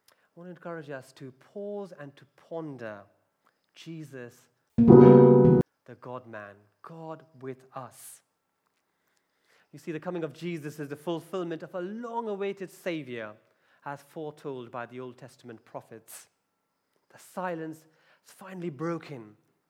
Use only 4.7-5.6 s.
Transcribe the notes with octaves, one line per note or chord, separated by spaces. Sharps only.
A#3
C#3 F#3 G3 B3
E3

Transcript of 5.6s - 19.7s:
the God man, God with us. You see, the coming of Jesus is the fulfillment of a long awaited Savior, as foretold by the Old Testament prophets. The silence is finally broken.